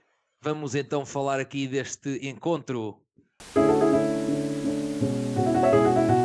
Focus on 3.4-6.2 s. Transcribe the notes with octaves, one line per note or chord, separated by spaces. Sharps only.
D3 A3 C#4 E4 G#4
F#4 A4
E4 G#4
D3 A3 C#4 E4
D3 A3 C#4
D3 A3 C#4
B2 G#3 C#4
B2 G#3 C#4 F#4
E4
F#4
C#5 E5
B2 G#3 C#4 E4 G#4
F#4
E4
B2 F#4